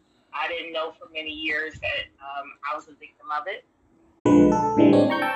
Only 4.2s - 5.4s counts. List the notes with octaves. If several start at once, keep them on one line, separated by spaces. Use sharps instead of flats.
B1 D3 F3 G#3 B4
A4
A2 D3 E3 G3 G#3
C4 D4 C#5
A#5 C#6 G6
G5 A5 E6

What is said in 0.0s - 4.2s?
I didn't know for many years that um, I was a victim of it.